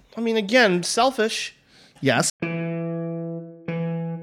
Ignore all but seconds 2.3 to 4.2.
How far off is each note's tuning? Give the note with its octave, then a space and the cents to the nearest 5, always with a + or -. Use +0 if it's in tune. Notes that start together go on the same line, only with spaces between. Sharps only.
E3 +20
E3 +15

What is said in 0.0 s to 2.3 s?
I mean, again, selfish, Yes.